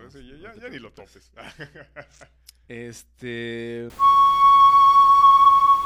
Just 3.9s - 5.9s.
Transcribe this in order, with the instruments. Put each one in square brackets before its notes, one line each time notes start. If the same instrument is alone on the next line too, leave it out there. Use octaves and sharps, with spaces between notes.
[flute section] C#6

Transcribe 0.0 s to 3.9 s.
ese Ya, No te ya ni lo topes. Este.